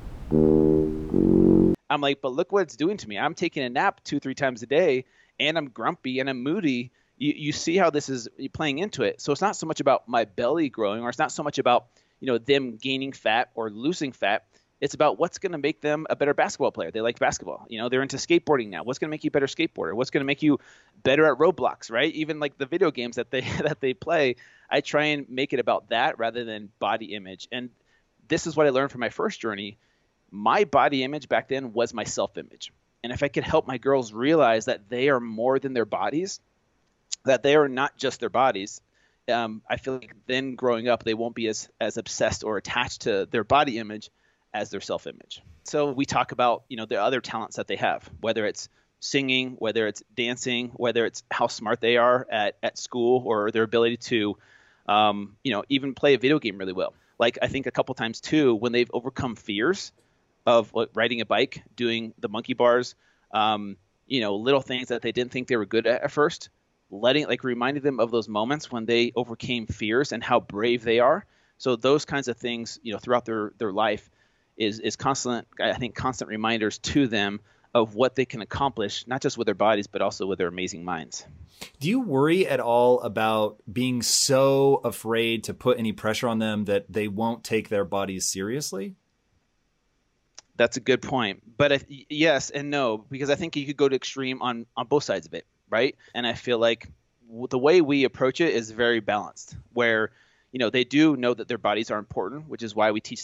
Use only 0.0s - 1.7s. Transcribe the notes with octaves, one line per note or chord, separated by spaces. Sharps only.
D#2
F#1